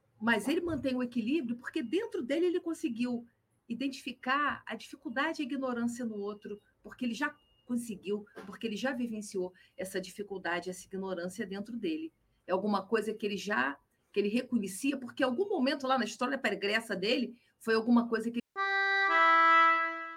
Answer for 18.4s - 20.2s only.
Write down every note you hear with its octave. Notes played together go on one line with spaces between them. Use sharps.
G4
E4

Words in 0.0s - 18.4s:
mas ele mantém o equilíbrio porque dentro dele ele conseguiu identificar a dificuldade e a ignorância no outro, porque ele já conseguiu, porque ele já vivenciou essa dificuldade, essa ignorância dentro dele. É alguma coisa que ele já que ele reconhecia, porque algum momento lá na história pregressa dele foi alguma coisa que